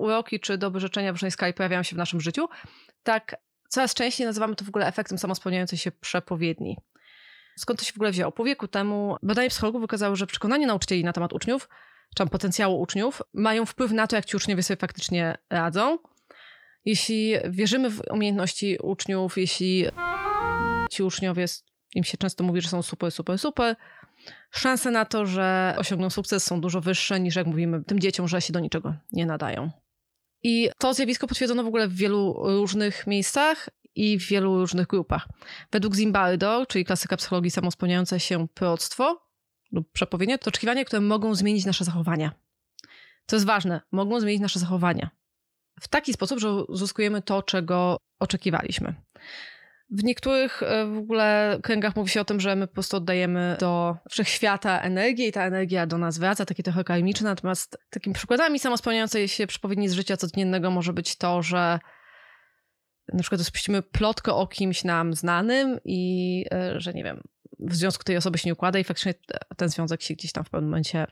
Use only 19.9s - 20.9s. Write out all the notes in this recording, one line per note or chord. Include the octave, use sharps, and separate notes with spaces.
F4
G4
G#4
F2 A#4
A#3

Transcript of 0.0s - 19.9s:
uroki czy dobre życzenia skali pojawiają się w naszym życiu, tak coraz częściej nazywamy to w ogóle efektem samospełniającej się przepowiedni. Skąd to się w ogóle wzięło? Po wieku temu badania psychologów wykazały, że przekonanie nauczycieli na temat uczniów, czy tam potencjału uczniów, mają wpływ na to, jak ci uczniowie sobie faktycznie radzą. Jeśli wierzymy w umiejętności uczniów, jeśli